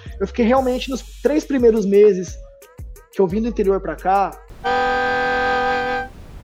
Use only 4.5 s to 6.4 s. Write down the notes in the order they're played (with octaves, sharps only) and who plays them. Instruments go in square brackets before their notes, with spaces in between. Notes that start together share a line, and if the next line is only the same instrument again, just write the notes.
[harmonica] B3 G5